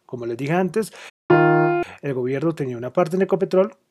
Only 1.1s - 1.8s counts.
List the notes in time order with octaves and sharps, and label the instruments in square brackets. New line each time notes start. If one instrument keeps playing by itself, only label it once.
[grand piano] D#3 F4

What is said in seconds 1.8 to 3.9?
el gobierno tenía una parte en Ecopetrol,